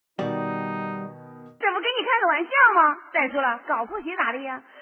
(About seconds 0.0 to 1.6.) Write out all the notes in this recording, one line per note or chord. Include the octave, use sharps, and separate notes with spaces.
B2 D#3 G3 B3 D#4 F#4 D5